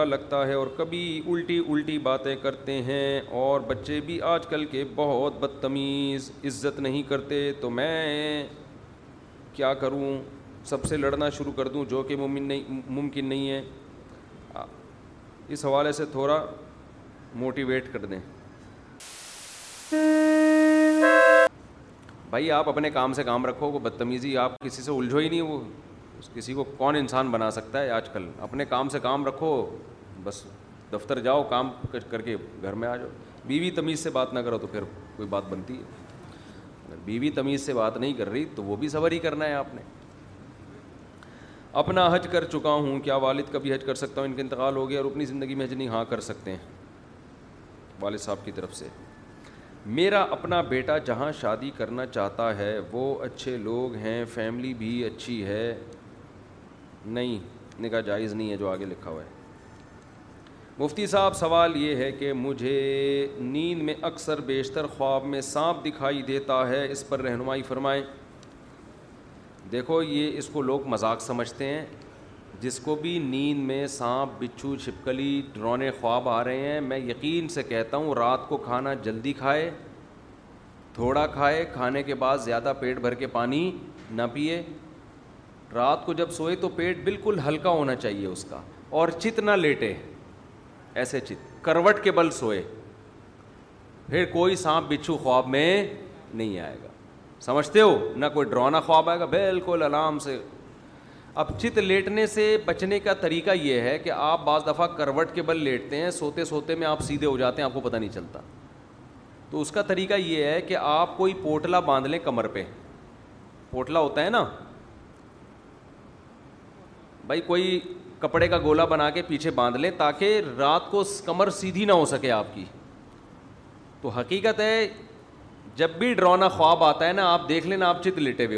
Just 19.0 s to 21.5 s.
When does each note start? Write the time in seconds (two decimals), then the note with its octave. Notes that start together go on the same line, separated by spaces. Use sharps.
19.93 D#4
21.02 C5 C#5 E5